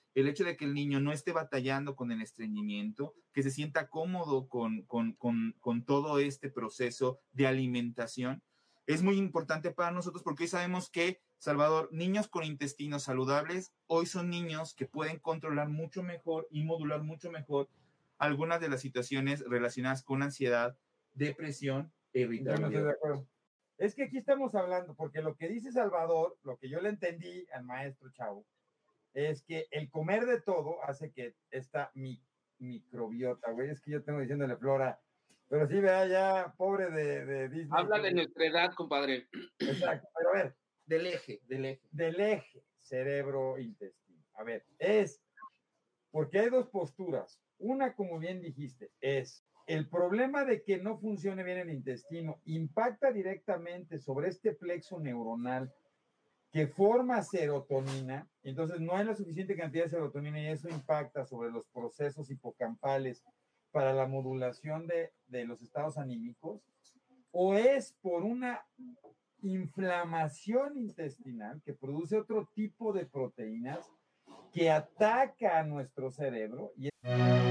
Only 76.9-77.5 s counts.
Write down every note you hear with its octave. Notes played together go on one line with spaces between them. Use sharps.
B2 F#3 D#5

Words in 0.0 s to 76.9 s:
el hecho de que el niño no esté batallando con el estreñimiento, que se sienta cómodo con, con, todo este proceso de alimentación, es muy importante para nosotros porque hoy sabemos que, Salvador, niños con intestinos saludables, hoy son niños que pueden controlar mucho mejor y modular mucho mejor algunas de las situaciones relacionadas con ansiedad, depresión e irritabilidad. Es que aquí estamos hablando, porque lo que dice Salvador, lo que yo le entendí al maestro Chavo, es que el comer de todo hace que esta mi, microbiota, güey, es que yo tengo diciéndole Flora, pero sí, vea ya, pobre de, de Disney. Habla de nuestra edad, compadre. Exacto, pero a ver. Del eje, del eje. Del eje cerebro-intestino. A ver, es, porque hay dos posturas. Una, como bien dijiste, es el problema de que no funcione bien el intestino impacta directamente sobre este plexo neuronal que forma serotonina, entonces no hay la suficiente cantidad de serotonina y eso impacta sobre los procesos hipocampales para la modulación de, de los estados anímicos, o es por una inflamación intestinal que produce otro tipo de proteínas que ataca a nuestro cerebro y